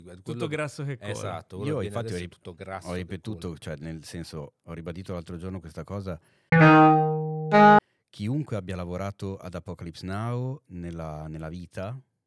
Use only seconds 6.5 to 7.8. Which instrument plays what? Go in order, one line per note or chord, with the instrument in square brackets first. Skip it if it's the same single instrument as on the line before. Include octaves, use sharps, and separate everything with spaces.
[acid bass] E3
[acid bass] D#3 [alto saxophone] D#4
[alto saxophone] G#3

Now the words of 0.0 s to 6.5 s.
Quello, tutto grasso che corre. Esatto. Io infatti ho, rip- tutto grasso ho ripetuto, cioè nel senso, ho ribadito l'altro giorno questa cosa.